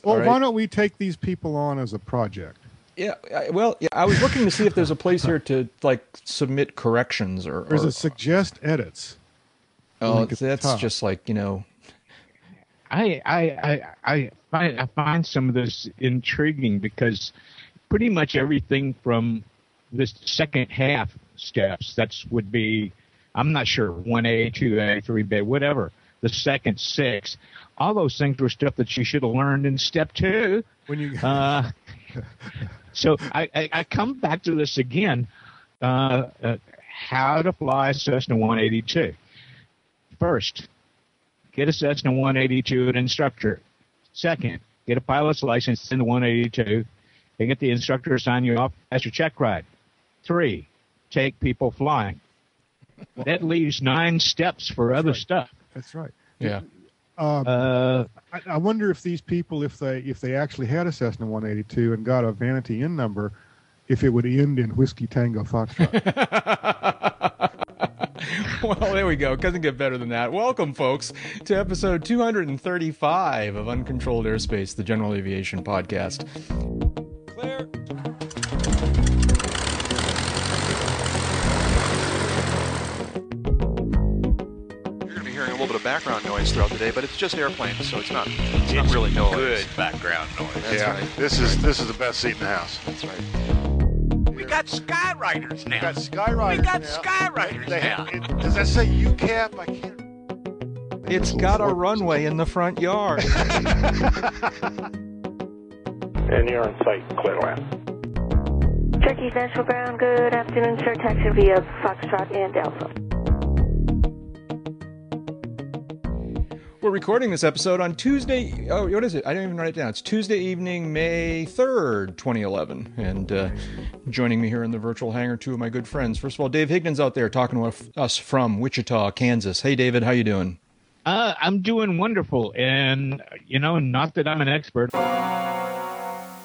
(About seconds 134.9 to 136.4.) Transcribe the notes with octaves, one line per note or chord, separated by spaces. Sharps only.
B2 F#3 C4 B4 F5 D6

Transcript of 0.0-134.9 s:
Well, all right? why don't we take these people on as a project? Yeah, I- well, yeah, I was looking to see if there's a place here to like submit corrections or. There's or a suggest edits. oh, link at the that's top. just like you know. I, I, I, I find I find some of this intriguing because pretty much everything from this second half steps that's would be I'm not sure one A, two A, three B, whatever the second six. All those things were stuff that you should have learned in step two. When you Uh, so I, I, I come back to this again. Uh, uh, how to fly Cessna 182. First, get a Cessna 182 an instructor. Second, get a pilot's license in the 182 and get the instructor to sign you off as your check ride. Three, take people flying. That leaves nine steps for other stuff. that's right. Yeah. Uh, I, I wonder if these people, if they if they actually had a Cessna 182 and got a Vanity N-number, if it would end in Whiskey Tango Foxtrot. well, there we go. Couldn't get better than that. Welcome, folks, to episode 235 of Uncontrolled Airspace, the General Aviation Podcast. Claire. You're going to be hearing a little bit of background noise throughout the day, but it's just airplanes, so it's not it's not really noise. Good background noise. That's yeah, right. this is this is the best seat in the house. That's right. We got skywriters now. We got Skyriders We got now. skywriters They now. it- does that say UCAP? I can't. It's got a runway in the front yard. And you're on site, Clearland. Turkey Central Ground, good afternoon, sir. Taxi via Foxtrot and Alpha. We're recording this episode on Tuesday. Oh, what is it? I didn't even write it down. It's Tuesday evening, May 3rd, 2011. And uh, joining me here in the virtual hangar, two of my good friends. First of all, Dave Higdon's out there talking with us from Wichita, Kansas. Hey, David, how you doing? Uh, I'm doing wonderful, and you know, not that I'm an expert.